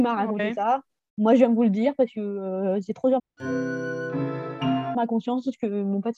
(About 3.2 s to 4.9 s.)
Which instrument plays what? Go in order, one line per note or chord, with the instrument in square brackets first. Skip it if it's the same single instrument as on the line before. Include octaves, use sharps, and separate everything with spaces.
[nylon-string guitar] C3 E3 [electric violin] F#6
[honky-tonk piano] C#3 [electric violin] E4 A4
[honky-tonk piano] C3 F7 [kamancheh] F5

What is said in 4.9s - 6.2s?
ma conscience parce que mon pote